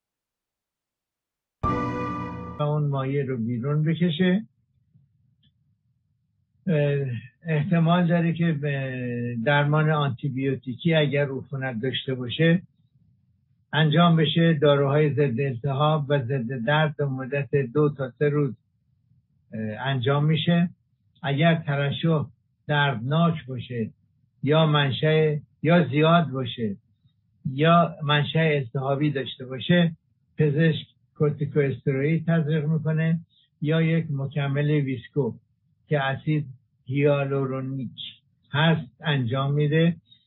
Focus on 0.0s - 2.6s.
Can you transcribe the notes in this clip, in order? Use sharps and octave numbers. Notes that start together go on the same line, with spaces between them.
B1 F2 A#2 F#3 B3 D4 B4 D6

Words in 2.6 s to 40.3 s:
اون مایه رو بیرون بکشه. احتمال داره که درمان آنتیبیوتیکی اگر عفونت داشته باشه انجام بشه داروهای ضد التهاب و ضد درد به مدت دو تا سه روز انجام میشه. اگر ترشح دردناک باشه یا منشأ یا زیاد باشه یا منشأ التهابی داشته باشه پزشک کورتیکوستروئید تزریق می‌کنه یا یک مکمل ویسکو که اسید هیالورونیک هست انجام میده.